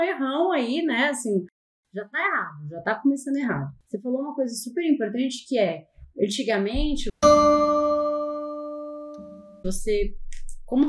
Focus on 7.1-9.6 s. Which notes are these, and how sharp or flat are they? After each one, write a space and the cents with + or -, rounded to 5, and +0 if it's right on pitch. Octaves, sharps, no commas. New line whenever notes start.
D4 +20 D6 +0